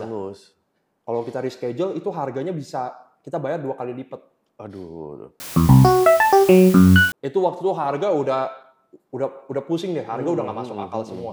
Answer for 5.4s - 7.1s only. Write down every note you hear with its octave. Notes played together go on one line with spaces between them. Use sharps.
E2
C2
F#4
E5
A5
G4
F#3
F#2
F#6